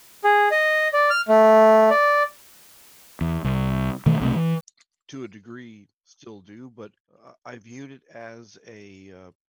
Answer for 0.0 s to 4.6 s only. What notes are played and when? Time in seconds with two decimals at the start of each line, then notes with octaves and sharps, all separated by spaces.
0.24 G#4
0.51 D#5
0.93 D5
1.10 F6
1.28 A3
1.90 D5
3.21 E2
3.44 C2
4.06 B2 D#3 E3 A3
4.20 B1 C3 A3
4.36 E3